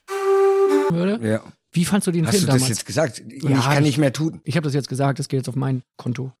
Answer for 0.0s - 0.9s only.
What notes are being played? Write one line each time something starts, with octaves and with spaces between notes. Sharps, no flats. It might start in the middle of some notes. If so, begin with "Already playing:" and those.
G4
D4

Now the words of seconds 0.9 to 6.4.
mhm. würde. Ja. Wie fandst du den Hast Film du das damals? jetzt gesagt? Ja, ich kann nicht mehr tun. Ich habe das jetzt gesagt, das geht jetzt auf mein Konto.